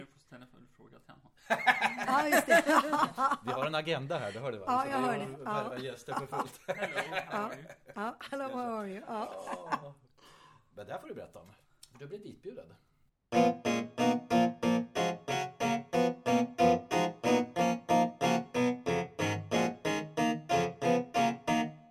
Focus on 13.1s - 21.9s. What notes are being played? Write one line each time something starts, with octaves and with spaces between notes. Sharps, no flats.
A#2 F3 B3 F4
A#2 G#3 C#4
B2 A#3 D#4 F#4
A#2 F3 A#3 F4
A#2 F3 A#3
F3 G#3 C#4 F#4
C#3 F#3 C#4 F#4
C#3 F#3 A#3 C#4
F3 B3 F#4
B2 A#3 C#4
F#2 F3 B3 F4
F3 G#3 D#4 F#4
A#2 F#3 B3 D#4 F#4
F3 A#3 C#4
F3 A#3 D#4
C#3 F3 A#3 C#4 F#4
B2 F#3 B3
F2 C#3 F#3
G#2 D#3 F#3 C#4
A#2 F3 G#3 C#4 F#4
D#3 G#3 C#4
D#3 A#3 D#4
F2 C#3 F#3 C#4 F4
C#3 F3 B3
C#3 F#3 A#3 C#4 F4
D#3 F#3 A#3 D#4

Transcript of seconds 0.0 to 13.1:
få ställa följdfråga till honom. Ja, just det. Vi har en agenda här, det hör du va? Ja, jag hör har det. Ja. gäster för fullt. Hello, how are you? Ja, hello, how are you? Ja. Det här får du berätta om. Du blev ditbjuden.